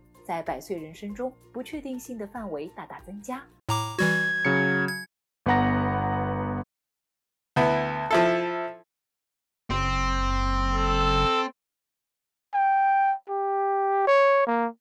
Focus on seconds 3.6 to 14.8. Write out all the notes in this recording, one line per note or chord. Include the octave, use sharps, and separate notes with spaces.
A2 A#5 D6
E3 G3 F#4 G#6
C#3 F#3 C#7
G#6
G1 B3 B4 F#5 A#5 A#6
D2 B3 E4
F3 E4 A4
F#1 C4
A4
G5
G4
C#5
A#3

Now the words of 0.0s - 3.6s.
在百岁人生中，不确定性的范围大大增加。